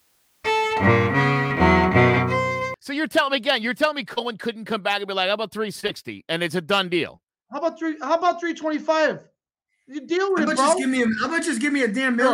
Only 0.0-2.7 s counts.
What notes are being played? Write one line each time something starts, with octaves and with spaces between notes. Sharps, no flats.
A4
G2 A#2
C#3 B3
E2 F#3
F#2 B2
C5